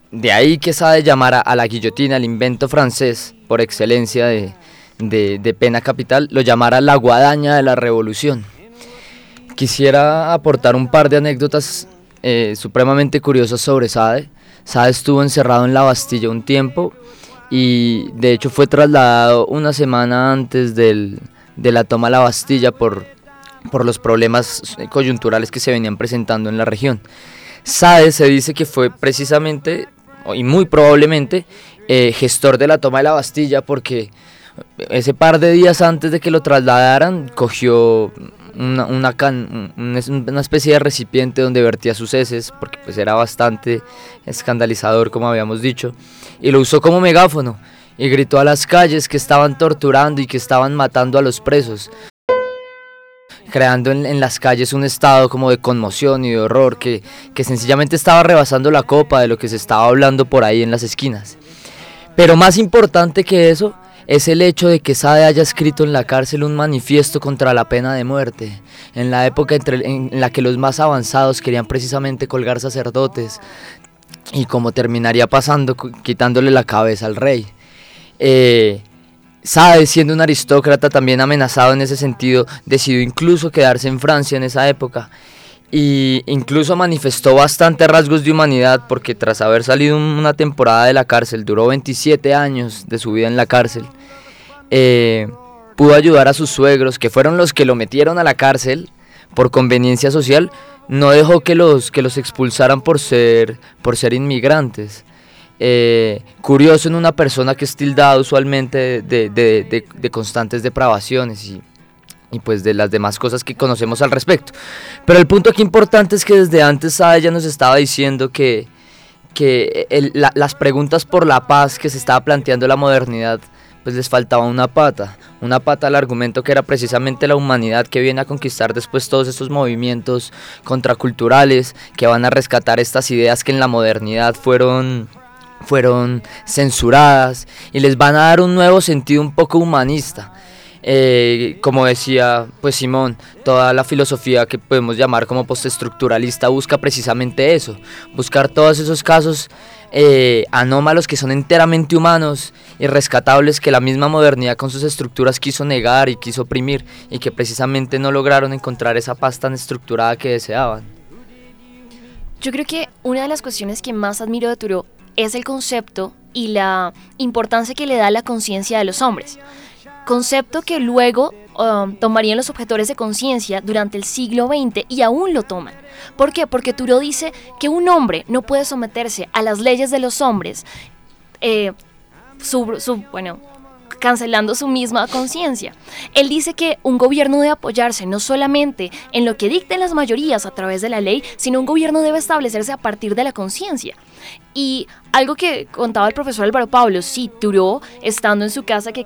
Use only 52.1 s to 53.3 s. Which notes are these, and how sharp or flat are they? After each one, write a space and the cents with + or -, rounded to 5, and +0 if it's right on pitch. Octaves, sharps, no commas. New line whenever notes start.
B4 +45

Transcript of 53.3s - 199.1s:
creando en, las calles un estado como de conmoción y de horror que, que sencillamente estaba rebasando la copa de lo que se estaba hablando por ahí en las esquinas. Pero más importante que eso es el hecho de que Sade haya escrito en la cárcel un manifiesto contra la pena de muerte, en la época en la que los más avanzados querían precisamente colgar sacerdotes, y como terminaría pasando, quitándole la cabeza al rey. Eh, Sade, siendo un aristócrata también amenazado en ese sentido, decidió incluso quedarse en Francia en esa época y incluso manifestó bastante rasgos de humanidad porque tras haber salido una temporada de la cárcel, duró 27 años de su vida en la cárcel, eh, pudo ayudar a sus suegros, que fueron los que lo metieron a la cárcel por conveniencia social, no dejó que los, que los expulsaran por ser, por ser inmigrantes. Eh, curioso en una persona que es tildada usualmente de, constantes depravaciones y, pues de las demás cosas que conocemos al respecto. Pero el punto aquí importante es que desde antes ella nos estaba diciendo que, que las preguntas por la paz que se estaba planteando la modernidad pues les faltaba una pata, una pata al argumento que era precisamente la humanidad que viene a conquistar después todos estos movimientos contraculturales que van a rescatar estas ideas que en la modernidad fueron fueron censuradas y les van a dar un nuevo sentido un poco humanista. Eh, como decía pues Simón, toda la filosofía que podemos llamar como postestructuralista busca precisamente eso, buscar todos esos casos eh, anómalos que son enteramente humanos y rescatables que la misma modernidad con sus estructuras quiso negar y quiso oprimir y que precisamente no lograron encontrar esa paz tan estructurada que deseaban. Yo creo que una de las cuestiones que más admiro de Turo es el concepto y la importancia que le da la conciencia de los hombres. Concepto que luego um, tomarían los objetores de conciencia durante el siglo XX y aún lo toman. ¿Por qué? Porque Turo dice que un hombre no puede someterse a las leyes de los hombres, eh, bueno, cancelando su misma conciencia. Él dice que un gobierno debe apoyarse no solamente en lo que dicten las mayorías a través de la ley, sino un gobierno debe establecerse a partir de la conciencia. Y algo que contaba el profesor Álvaro Pablo, sí, Turó, estando en su casa que,